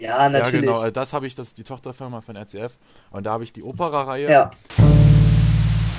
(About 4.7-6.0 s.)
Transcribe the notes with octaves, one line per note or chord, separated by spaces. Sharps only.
A1 D3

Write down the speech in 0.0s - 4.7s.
Ja, natürlich. Ja, genau. äh, Das habe ich, das ist die Tochterfirma von RCF. Und da habe ich die Opera-Reihe Ja.